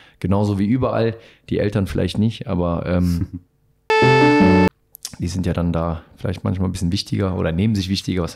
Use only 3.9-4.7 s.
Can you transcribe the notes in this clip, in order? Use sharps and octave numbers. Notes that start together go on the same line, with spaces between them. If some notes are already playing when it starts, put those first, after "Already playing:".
Already playing: A4
C3
D4
F#2